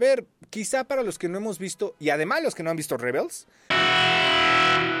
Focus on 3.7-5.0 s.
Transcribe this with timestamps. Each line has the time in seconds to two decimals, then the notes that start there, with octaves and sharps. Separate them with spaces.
3.71 E4 F#4